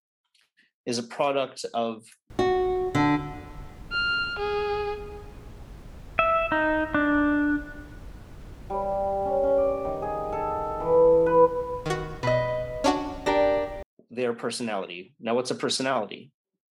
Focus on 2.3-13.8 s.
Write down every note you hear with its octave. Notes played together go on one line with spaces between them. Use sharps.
F#4
D3
F6
G#4
E5
D#4
D4
G3
C#4
C#4
D5
D#3
G#4
A4
E3
B4
D#3 F#4
B2 B4 D#5
C#4 D4 F#4
D4 G4 A#4 A#6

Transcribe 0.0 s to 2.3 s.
is a product of